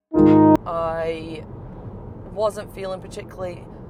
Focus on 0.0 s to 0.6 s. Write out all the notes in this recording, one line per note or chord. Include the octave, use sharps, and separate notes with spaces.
G#2 D#3 G#3 D#4 F4 A#4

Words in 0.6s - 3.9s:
I wasn't feeling particularly